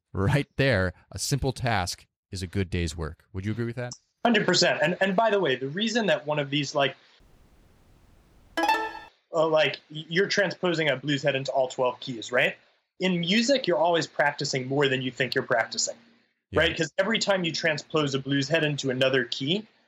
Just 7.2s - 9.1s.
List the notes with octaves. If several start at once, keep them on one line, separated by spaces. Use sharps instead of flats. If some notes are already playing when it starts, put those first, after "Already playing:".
E4
G#5
A5
A4